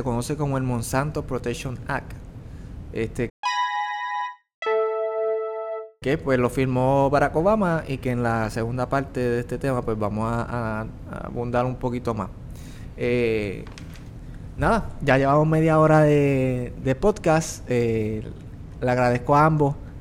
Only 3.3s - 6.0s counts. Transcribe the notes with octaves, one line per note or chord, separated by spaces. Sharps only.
G#5 B5 A#6
A4 E5